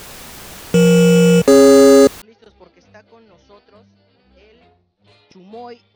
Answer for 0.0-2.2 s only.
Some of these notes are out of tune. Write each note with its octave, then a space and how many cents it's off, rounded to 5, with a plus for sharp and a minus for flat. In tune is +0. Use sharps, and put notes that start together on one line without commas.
F3 +0 A#4 +25
C#4 -45 G#4 -10 C#5 +5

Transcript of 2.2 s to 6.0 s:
listos porque está con nosotros el Chumoy